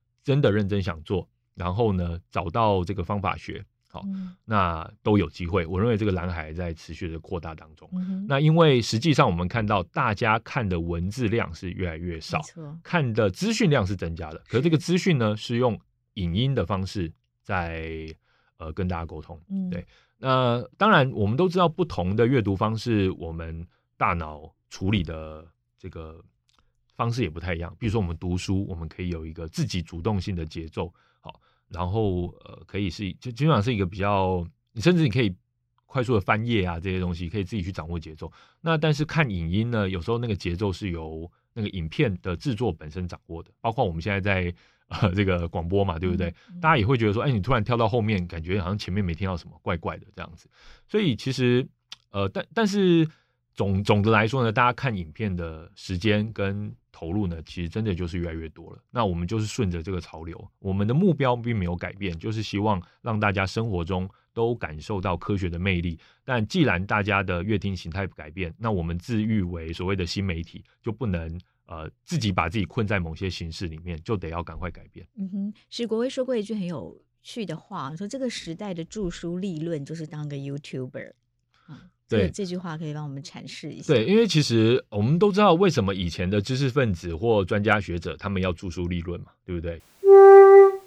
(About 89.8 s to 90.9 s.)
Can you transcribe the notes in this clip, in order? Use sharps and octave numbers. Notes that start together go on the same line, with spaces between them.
G4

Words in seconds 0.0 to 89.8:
真的认真想做，然后呢，找到这个方法学。嗯、那都有机会。我认为这个蓝海在持续的扩大当中。嗯、那因为实际上我们看到，大家看的文字量是越来越少，看的资讯量是增加的。可是这个资讯呢，是用影音的方式在呃跟大家沟通。嗯、对。那当然，我们都知道不同的阅读方式，我们大脑处理的这个方式也不太一样。比如说，我们读书，我们可以有一个自己主动性的节奏。好。然后呃，可以是就基本上是一个比较，你甚至你可以快速的翻页啊，这些东西可以自己去掌握节奏。那但是看影音呢，有时候那个节奏是由那个影片的制作本身掌握的，包括我们现在在呃这个广播嘛，对不对？嗯嗯、大家也会觉得说，哎，你突然跳到后面，感觉好像前面没听到什么，怪怪的这样子。所以其实呃，但但是总总的来说呢，大家看影片的时间跟投入呢，其实真的就是越来越多了。那我们就是顺着这个潮流，我们的目标并没有改变，就是希望让大家生活中都感受到科学的魅力。但既然大家的阅听形态不改变，那我们自誉为所谓的新媒体，就不能呃自己把自己困在某些形式里面，就得要赶快改变。嗯哼，史国威说过一句很有趣的话，说这个时代的著书立论就是当个 YouTuber。对，这句话可以帮我们阐释一下。对，因为其实我们都知道，为什么以前的知识分子或专家学者他们要著书立论嘛，对不对？